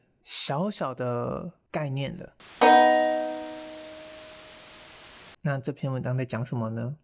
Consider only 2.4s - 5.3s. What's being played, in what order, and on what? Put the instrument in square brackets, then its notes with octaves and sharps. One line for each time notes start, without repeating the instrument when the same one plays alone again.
[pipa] B3 D#4